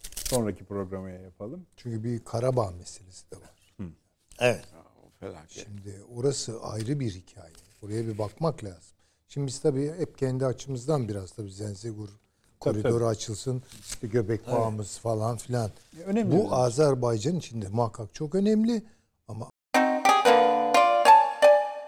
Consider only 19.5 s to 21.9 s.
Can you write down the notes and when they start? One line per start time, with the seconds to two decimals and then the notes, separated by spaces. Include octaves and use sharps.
19.74 C4 D#4 F#4
20.05 G4 G#4
20.25 D3 A#3 B3 B4
20.74 F4 D5
21.05 C#5 G#5 A5
21.42 D5 G#5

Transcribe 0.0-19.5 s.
sonraki programaya yapalım. Çünkü bir Karabağ meselesi de var. Evet. O felaket. Şimdi orası ayrı bir hikaye. Oraya bir bakmak lazım. Şimdi biz tabii hep kendi açımızdan biraz tabii Zenzegur koridoru tabii. açılsın, işte göbek bağımız falan filan. Önemli Bu yani. Azerbaycan için de muhakkak çok önemli. Ama